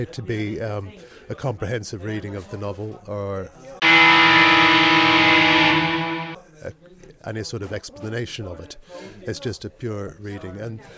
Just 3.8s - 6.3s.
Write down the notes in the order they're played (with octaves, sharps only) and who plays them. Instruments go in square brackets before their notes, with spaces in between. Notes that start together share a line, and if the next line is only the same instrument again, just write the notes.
[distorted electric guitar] D#3 D4 [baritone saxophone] E3